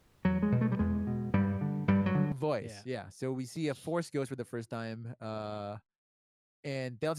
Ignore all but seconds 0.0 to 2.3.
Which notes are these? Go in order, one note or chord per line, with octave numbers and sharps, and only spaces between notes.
E2 F#3
G#3
B2
A3
G3
E2 G#3
B2
G2 G3
D3
G2 G3
F#3
D3